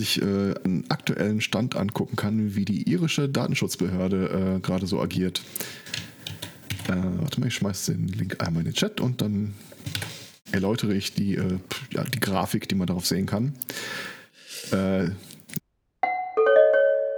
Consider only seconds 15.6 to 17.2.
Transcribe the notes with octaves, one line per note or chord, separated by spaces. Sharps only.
F#5
A4
C#5
D#5
C#5